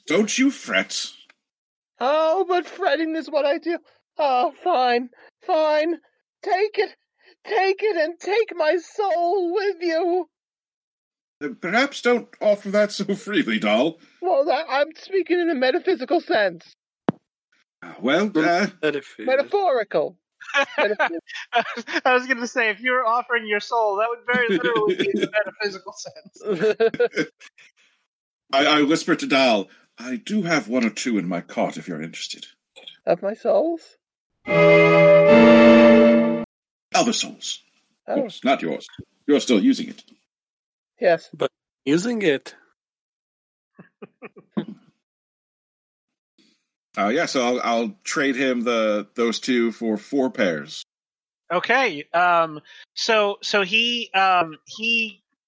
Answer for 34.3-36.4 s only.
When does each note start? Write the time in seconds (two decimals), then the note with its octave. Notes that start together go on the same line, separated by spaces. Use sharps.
34.49 E3 G#4 D5
35.26 E3 A#3 A4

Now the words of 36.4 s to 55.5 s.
Other souls. Of Oh, course, not yours. You're still using it. yes. But using it. Uh, yeah, so I'll, I'll trade him the those two for four pairs. Okay. Um. So so he um he